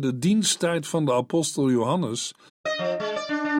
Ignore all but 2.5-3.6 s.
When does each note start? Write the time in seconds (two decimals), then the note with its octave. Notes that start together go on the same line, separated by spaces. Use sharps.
2.65 D#5
2.79 F3
3.00 G#3
3.16 D5
3.29 D4
3.45 D4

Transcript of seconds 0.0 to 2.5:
de diensttijd van de apostel Johannes